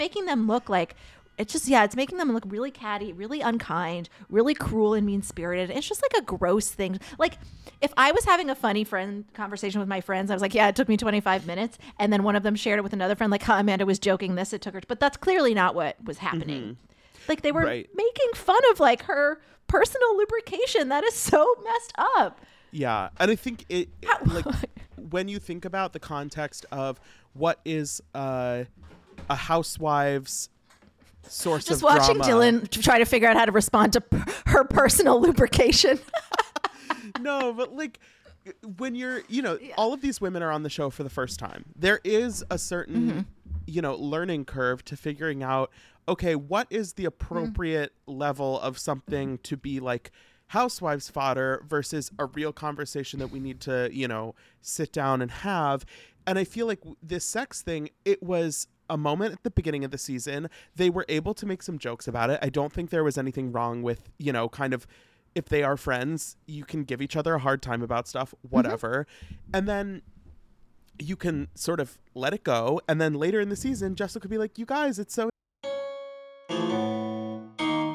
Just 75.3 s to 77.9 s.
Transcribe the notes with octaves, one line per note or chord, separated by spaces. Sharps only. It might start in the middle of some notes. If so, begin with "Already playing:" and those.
C#4
E3 F3 A3 G#4
A2 B3
D#3 A#3 D#4 C6 C#6 D#6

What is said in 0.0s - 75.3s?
making them look like it's just yeah, it's making them look really catty, really unkind, really cruel and mean spirited. It's just like a gross thing. Like if I was having a funny friend conversation with my friends, I was like, yeah, it took me 25 minutes, and then one of them shared it with another friend, like, huh, Amanda was joking this, it took her, but that's clearly not what was happening. Mm-hmm. Like they were Right. making fun of like her personal lubrication. That is so messed up. Yeah, and I think it like when you think about the context of what is uh, a housewife's source. Just of watching drama. Dylan try to figure out how to respond to p- her personal lubrication. no, but like when you're, you know, all of these women are on the show for the first time. There is a certain, Mm-hmm. you know, learning curve to figuring out, okay, what is the appropriate level of something to be like housewives fodder versus a real conversation that we need to, you know, sit down and have. And I feel like this sex thing, it was a moment at the beginning of the season. They were able to make some jokes about it. I don't think there was anything wrong with, you know, kind of if they are friends, you can give each other a hard time about stuff, mm-hmm. whatever. And then you can sort of let it go. And then later in the season, Jessica could be like, You guys, it's so